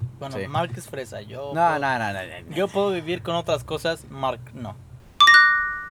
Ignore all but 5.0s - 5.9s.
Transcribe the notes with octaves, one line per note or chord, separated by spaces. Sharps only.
D6
A#6
F#6